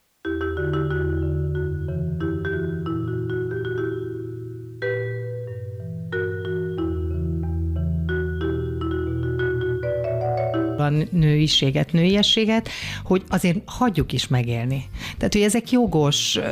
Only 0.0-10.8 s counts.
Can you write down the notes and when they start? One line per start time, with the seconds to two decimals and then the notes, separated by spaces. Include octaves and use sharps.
0.25 E2 E4 G4
0.41 E4 G4
0.57 D3 F#4
0.73 E4 G4
0.90 E2 F#4
1.22 D3
1.55 F#2 F#4
1.88 C#3 E3
2.20 F#2 E4 G4
2.45 G4
2.53 C#3 E3 F#4
2.86 A#2 E4
3.08 F#4
3.30 F#4
3.51 A#2 G4
3.65 F#4
3.78 E4 G4
4.17 A#2
4.82 A#2 G4 B4
5.47 G2
5.80 E3
6.12 G2 F#4 A#4
6.45 E3 F#4
6.78 E2 E4
7.11 C#3 E3
7.43 E2
7.76 C#3 E3
8.08 E2 F#4
8.41 B2 E4 G4
8.74 E2
8.81 E4
8.91 F#4
9.07 B2
9.23 F#4
9.39 A#2 F#4
9.61 F#4
9.83 B4 D5
10.04 A#2 C#5 E5
10.21 D5 F#5
10.37 C#5 E5
10.54 E4 G4